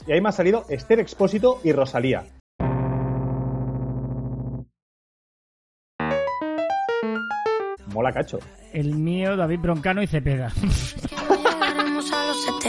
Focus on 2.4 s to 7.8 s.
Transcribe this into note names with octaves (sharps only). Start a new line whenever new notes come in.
A#1 C3
D#2
C#5
B5
D#4
E5
G5
A#4
A3
F6
G#5
A4
G4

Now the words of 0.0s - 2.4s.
Y ahí me ha salido Esther Expósito y Rosalía.